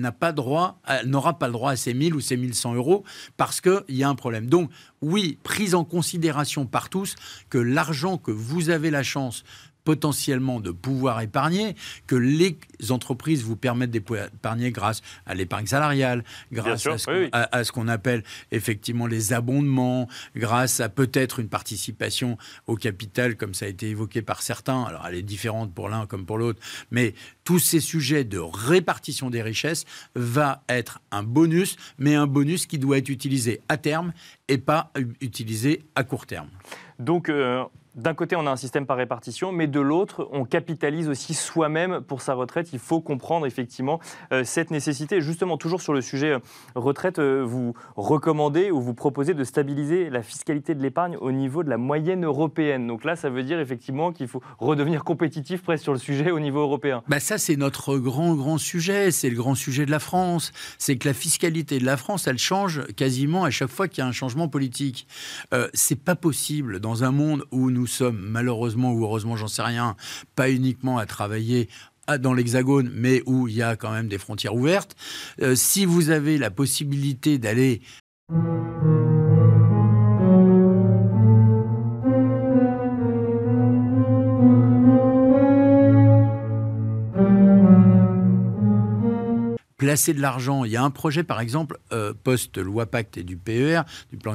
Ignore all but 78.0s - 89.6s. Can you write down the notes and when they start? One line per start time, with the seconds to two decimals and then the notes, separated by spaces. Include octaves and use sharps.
78.33 A#2 E3
78.79 A#2 D#3
79.25 A2 E3
79.72 A2 G#3
80.18 A#2 F#3
80.65 A2 G3
81.11 A2 A3
81.57 A#2
82.04 A#2 C4
82.50 A#2 B3
82.97 A2 A#3
83.44 A#2 B3
83.90 A2 C4
84.36 A#2 B3
84.83 A#2 C4
85.29 A2 C#4
85.76 A2
86.23 A2
86.68 A2
87.15 A#2 G3
87.62 A2 F#3
88.08 A#2
88.55 A2 G#3
89.01 A#2 A#3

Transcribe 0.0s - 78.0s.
n'a pas droit, elle n'aura pas le droit à ses 1000 ou ses 1100 euros parce qu'il y a un problème. Donc, oui, prise en considération par tous que l'argent que vous avez la chance potentiellement de pouvoir épargner, que les entreprises vous permettent d'épargner grâce à l'épargne salariale, grâce à ce qu'on appelle effectivement les abondements, grâce à peut-être une participation au capital, comme ça a été évoqué par certains. Alors elle est différente pour l'un comme pour l'autre, mais tous ces sujets de répartition des richesses va être un bonus, mais un bonus qui doit être utilisé à terme et pas utilisé à court terme. Donc, euh, d'un côté, on a un système par répartition, mais de l'autre, on capitalise aussi soi-même pour sa retraite. Il faut comprendre effectivement euh, cette nécessité. Justement, toujours sur le sujet euh, retraite, euh, vous recommandez ou vous proposez de stabiliser la fiscalité de l'épargne au niveau de la moyenne européenne. Donc là, ça veut dire effectivement qu'il faut redevenir compétitif presque sur le sujet au niveau européen. Bah ça, c'est notre grand, grand sujet. C'est le grand sujet de la France. C'est que la fiscalité de la France, elle change quasiment à chaque fois qu'il y a un changement politique. Euh, c'est pas possible dans un monde où nous nous sommes malheureusement ou heureusement, j'en sais rien, pas uniquement à travailler dans l'Hexagone, mais où il y a quand même des frontières ouvertes. Euh, si vous avez la possibilité d'aller